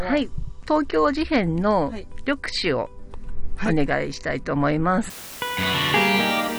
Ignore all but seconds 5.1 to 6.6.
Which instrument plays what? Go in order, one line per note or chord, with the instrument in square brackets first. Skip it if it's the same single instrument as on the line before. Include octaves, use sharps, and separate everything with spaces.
[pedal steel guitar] B4
[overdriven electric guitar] F#2 B3
B2 D3
[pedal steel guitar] G3 A#3 G#4 [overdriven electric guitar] G4
[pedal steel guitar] A#3 D#4 D5